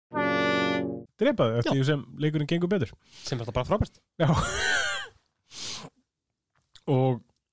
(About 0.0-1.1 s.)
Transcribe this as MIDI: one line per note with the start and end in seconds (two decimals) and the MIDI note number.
0.14 1.01 42
0.14 1.01 46
0.14 1.01 49
0.14 0.77 62